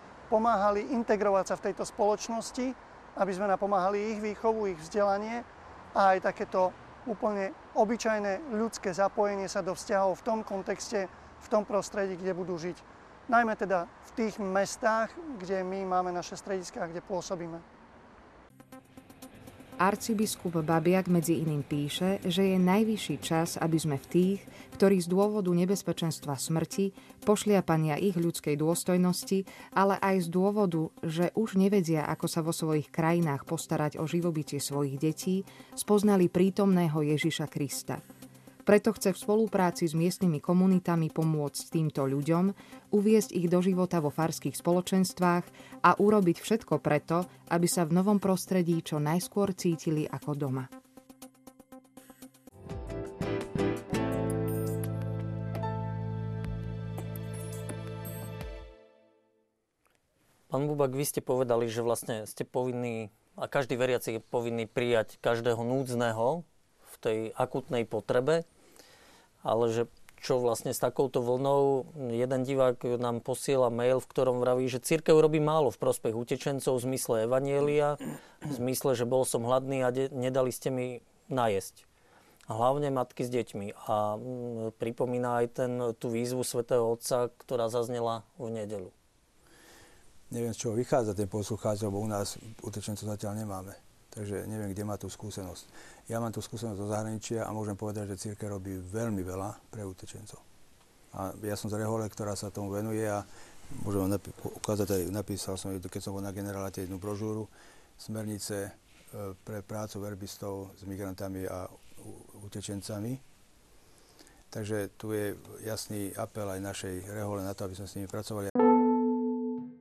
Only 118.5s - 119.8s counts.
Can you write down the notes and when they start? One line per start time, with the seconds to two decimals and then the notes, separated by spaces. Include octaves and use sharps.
118.55 B3 A4